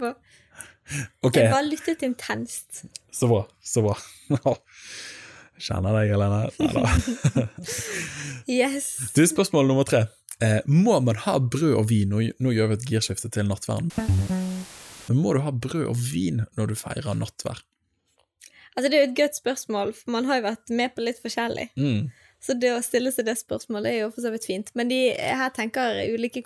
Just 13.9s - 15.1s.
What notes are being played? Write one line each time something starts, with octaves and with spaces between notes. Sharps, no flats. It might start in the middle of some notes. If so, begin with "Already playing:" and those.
A3
F#2
G2
F#3